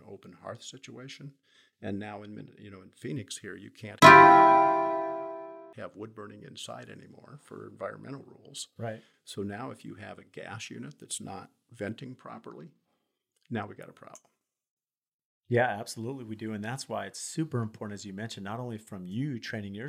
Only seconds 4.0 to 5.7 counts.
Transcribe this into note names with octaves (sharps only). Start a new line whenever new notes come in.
E4 F4 G4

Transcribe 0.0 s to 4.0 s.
open hearth situation, and now in you know in Phoenix here you can't